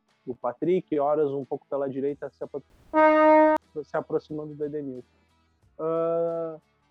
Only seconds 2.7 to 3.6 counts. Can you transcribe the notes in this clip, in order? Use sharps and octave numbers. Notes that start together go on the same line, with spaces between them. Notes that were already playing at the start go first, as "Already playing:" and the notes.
D#4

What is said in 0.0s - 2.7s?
do Patrick, horas um pouco pela direita, se,